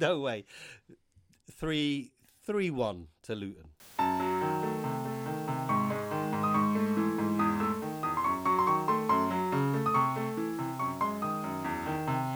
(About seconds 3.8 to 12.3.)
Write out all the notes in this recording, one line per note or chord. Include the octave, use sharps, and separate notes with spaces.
F#2 A5
F#3
D#3
A3
C3
A3
D#3
C3
G#2 C#6
G#3
D#3
G#2
D#6
G#2 C#6
A3
E3
G#2
E2 D#6
A3 E6
D#3
E2 D#6
C6
F#2 C#6
F#3 C#6
C6
D#3 C#6
A3 C6
F#2 C6
F#3
C#3
A3
D#6
C3 C#6
A3
E3
C3
F#2 C#6
G#3 C6
D#3 D#6
F#2
E2
D#3
C3